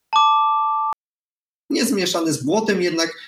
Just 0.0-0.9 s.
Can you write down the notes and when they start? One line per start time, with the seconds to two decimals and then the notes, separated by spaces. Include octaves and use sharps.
0.13 A5 D6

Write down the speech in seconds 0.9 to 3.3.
niezmieszany z błotem, jednak